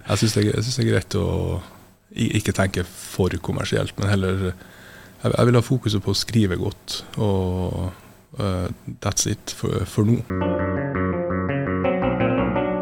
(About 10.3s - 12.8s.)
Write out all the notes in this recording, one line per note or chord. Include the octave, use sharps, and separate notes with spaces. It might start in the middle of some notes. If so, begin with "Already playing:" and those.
Already playing: F#2
F3 D4
F#2
C#3
F#2
F3
F#2
C#3
F#2
F#3 C4
B1 C4
A#2 C4
C4
B1 C#4
F#3 D4